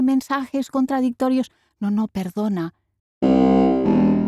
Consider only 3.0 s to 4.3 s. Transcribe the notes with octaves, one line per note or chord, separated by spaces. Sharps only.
C2
E1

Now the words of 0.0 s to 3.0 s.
mensajes contradictorios. No, no, perdona,